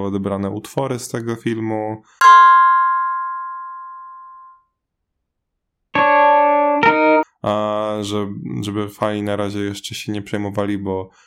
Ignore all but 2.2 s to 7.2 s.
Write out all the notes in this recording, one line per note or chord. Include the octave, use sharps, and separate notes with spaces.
C6 F6 G#6
D4 C#5
D#4 A#4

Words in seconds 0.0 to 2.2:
odebrane utwory z tego filmu